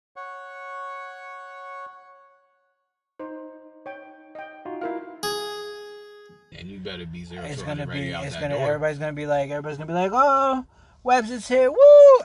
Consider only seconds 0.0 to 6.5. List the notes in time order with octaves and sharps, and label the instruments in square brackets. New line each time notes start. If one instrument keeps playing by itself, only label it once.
[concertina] C#5 F#5 C#6
[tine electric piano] D#4 [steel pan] C5
[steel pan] C#5 G5
D#5 G5
[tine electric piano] D#4 F4 F#4
[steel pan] E4 A#4 F5
[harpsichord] G#4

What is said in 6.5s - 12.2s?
and you better be zero It's to gonna be, out it's gonna, door. everybody's gonna be like, everybody's gonna be like, oh, Webbs is here, woo!